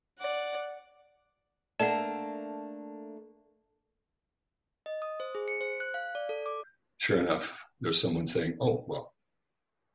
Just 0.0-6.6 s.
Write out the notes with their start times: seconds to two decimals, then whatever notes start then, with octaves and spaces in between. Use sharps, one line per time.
0.19 D5 F#5
1.79 A3 A#3 D4 D5 F#5 A5
4.86 D#5
5.02 D#6
5.20 C5
5.35 G#4
5.48 C#7
5.61 C5
5.80 F#6
5.94 F5
6.15 D5
6.29 A4
6.46 D6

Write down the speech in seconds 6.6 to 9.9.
sure enough, there's someone saying, "Oh well,